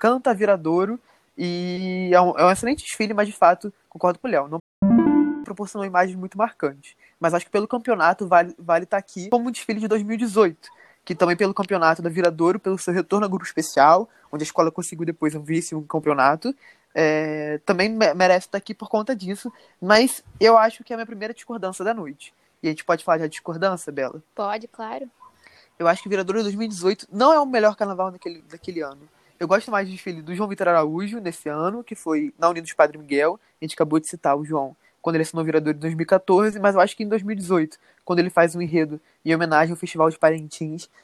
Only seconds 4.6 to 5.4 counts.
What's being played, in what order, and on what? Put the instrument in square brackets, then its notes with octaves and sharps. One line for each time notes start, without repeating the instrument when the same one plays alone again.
[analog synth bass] G3
A#3
E4
D4